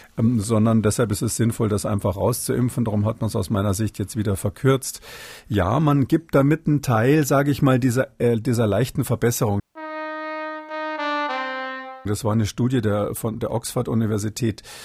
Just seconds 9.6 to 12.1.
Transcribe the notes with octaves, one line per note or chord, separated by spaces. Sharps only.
D#4
D#4
D4
C4